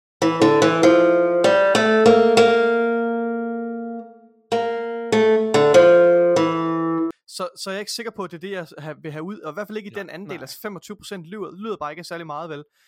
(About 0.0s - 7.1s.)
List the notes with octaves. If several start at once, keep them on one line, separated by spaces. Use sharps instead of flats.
E3
D3
E3
F3
G3
A3
A#3
A#3
A#3
A3
D3
F3
E3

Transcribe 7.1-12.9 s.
så, så er jeg ikke sikker på, at det er det, jeg ha- vil have ud, og i hvert fald ikke i den anden del, altså 25% lyder, lyder bare ikke særlig meget vel,